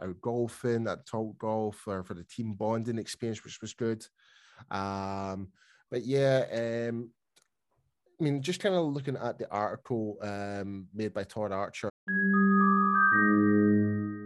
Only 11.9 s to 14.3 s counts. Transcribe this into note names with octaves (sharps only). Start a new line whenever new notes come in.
G3 G#6
D#6
D6
D#6
G6
G#2 A#6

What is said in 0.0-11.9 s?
out golfing at Top Golf for, for the team bonding experience, which was good. Um, but yeah, um, I mean, just kind of looking at the article um, made by Todd Archer